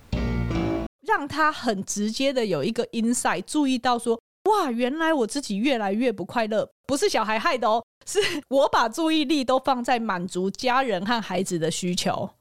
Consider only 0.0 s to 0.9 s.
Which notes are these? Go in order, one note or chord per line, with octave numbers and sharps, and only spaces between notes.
A#1 A#2
A1 E3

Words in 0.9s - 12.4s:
让他很直接的有一个 insight，注意到说，哇，原来我自己越来越不快乐，不是小孩害的哦，是我把注意力都放在满足家人和孩子的需求。